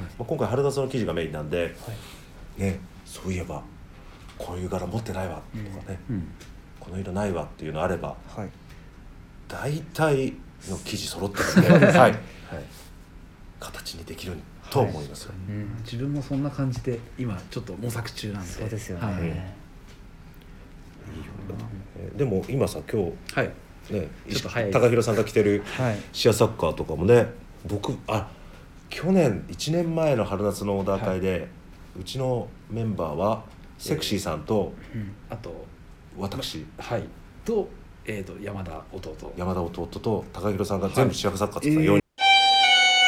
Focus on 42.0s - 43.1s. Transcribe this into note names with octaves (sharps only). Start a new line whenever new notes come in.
G5
F#5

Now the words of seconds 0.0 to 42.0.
あ、今回春夏の生地がメインなんで、ねそういえばこういう柄持ってないわとかね、うん。この色ないわっていうのあればはい。大体の生地揃ってるんで、 はい、はい。形にできると思いますよ、うん自分もそんな感じで今ちょっと模索中なんで。そうですよね、はい、いいよね。えでも今さ今はい。日ねちょっと早い高弘さんが着てるはい。シアサッカーとかもね僕あ 去年1年前の春夏のオーダー会で、うちのメンバーはセクシーさんとうん。あと私。はい。と,、えー、と山田弟。山田弟と高弘さんが全部シアサッカーって言ってたはい。